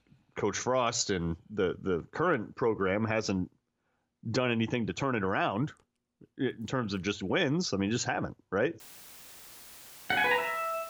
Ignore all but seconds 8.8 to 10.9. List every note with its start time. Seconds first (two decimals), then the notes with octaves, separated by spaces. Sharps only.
10.10 F#5
10.17 G#5
10.24 B4
10.31 A#5
10.38 E5